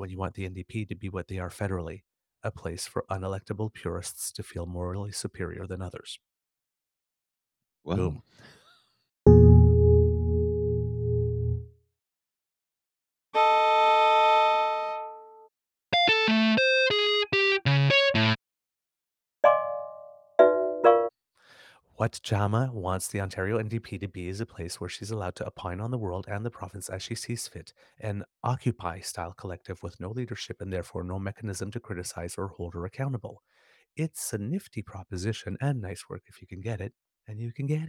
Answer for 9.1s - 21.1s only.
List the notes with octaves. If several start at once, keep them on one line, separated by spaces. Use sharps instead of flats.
E2 A#2 G#4
A4 D#5
F5
A4
A3
C5
G#4
G4
C#3
C#5
A2
D5 D#5 F5 G#5 C6 D6
D#4 F#4 B4 D5 E5
F4 A#4 D5 F5 C#6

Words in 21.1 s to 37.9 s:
What Jama wants the Ontario NDP to be is a place where she's allowed to opine on the world and the province as she sees fit, an Occupy style collective with no leadership and therefore no mechanism to criticize or hold her accountable. It's a nifty proposition and nice work if you can get it, and you can get